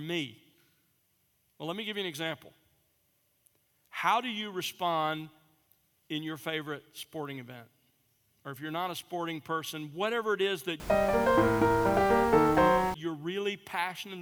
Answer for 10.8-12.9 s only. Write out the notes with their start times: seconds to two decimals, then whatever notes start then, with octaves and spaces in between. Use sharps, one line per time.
10.90 G3 D#5
11.08 A#3 D5
11.26 C5
11.37 A2
11.43 A#4
11.61 A2 A#4
11.85 G3
11.97 G4
12.10 A#3
12.33 D#3 A4
12.57 F#3 C5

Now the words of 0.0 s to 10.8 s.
me? Well, let me give you an example. How do you respond in your favorite sporting event? or if you're not a sporting person, whatever it is that